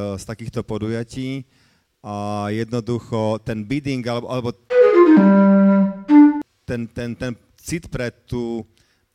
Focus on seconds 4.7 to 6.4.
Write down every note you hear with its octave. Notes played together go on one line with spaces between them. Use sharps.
B4
G#4
F4
D#4
G3
D4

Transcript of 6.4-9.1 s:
ten, ten, ten cit pre tú